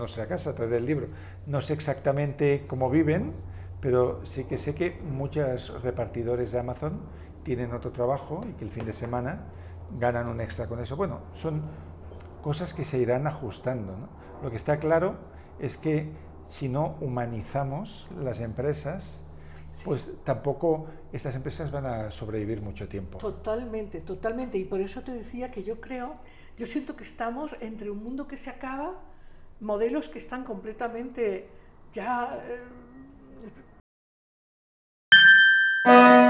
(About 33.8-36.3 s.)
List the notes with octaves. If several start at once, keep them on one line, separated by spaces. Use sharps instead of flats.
G6 A6 G7
B3 D#5